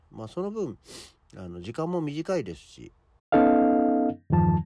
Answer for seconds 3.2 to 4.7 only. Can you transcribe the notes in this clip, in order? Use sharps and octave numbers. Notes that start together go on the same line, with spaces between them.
B3 C#4 D#4 A4 D#5 F5
E2 G2 D#3 F3 A5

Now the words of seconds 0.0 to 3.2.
まあその分、あの、時間も短いですし、